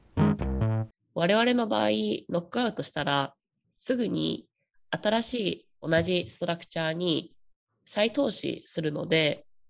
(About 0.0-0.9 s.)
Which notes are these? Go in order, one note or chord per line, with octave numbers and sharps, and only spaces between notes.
F#2 D#3 G#3
D1 C2
A2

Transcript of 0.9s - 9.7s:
我々の場合、ノックアウトしたら、すぐに新しい同じストラクチャーに再投資するので、